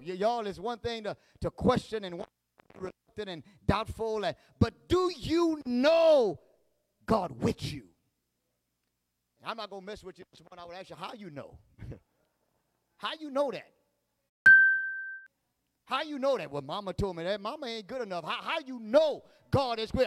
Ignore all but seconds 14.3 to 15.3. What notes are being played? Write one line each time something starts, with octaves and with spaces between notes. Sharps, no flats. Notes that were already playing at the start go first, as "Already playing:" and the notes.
G6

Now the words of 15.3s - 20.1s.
How you know that? Well, mama told me that. Mama ain't good enough. How, how you know God is with?